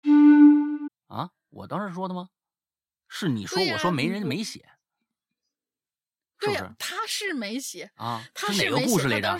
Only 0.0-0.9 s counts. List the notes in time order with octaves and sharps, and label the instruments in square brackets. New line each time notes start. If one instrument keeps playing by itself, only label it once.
[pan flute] D4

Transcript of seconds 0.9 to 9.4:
啊！我当时说的吗？是你说，我说没人没写，对呀，他是没写，啊？他哪个没写，他当？